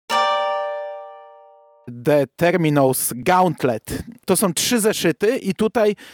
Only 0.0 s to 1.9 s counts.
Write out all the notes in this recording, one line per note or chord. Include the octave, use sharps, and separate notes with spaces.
A#4 D5 G5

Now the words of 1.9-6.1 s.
The Terminals Gauntlet. To są trzy zeszyty i tutaj